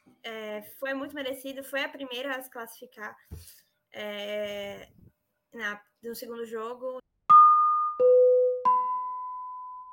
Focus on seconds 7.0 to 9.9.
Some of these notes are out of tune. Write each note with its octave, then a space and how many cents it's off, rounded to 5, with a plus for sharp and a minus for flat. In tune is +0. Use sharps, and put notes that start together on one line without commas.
D#6 -35
B4 +25
B5 +30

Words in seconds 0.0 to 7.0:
é, foi muito merecido, foi a primeira a se classificar é, na, no segundo jogo.